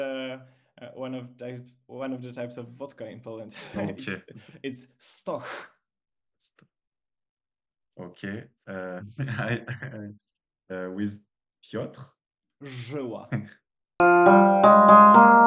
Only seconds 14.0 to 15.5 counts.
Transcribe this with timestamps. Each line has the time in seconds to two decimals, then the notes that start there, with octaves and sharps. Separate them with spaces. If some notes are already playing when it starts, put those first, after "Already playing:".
Already playing: F3
14.26 G3
14.63 G#3
14.88 G#3
15.14 A#3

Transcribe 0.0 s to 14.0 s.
a, a, one of types one of the types of vodka in Poland. Okay. it's, it's stoch. Okay. Uh, uh, with Piotr. Żyła.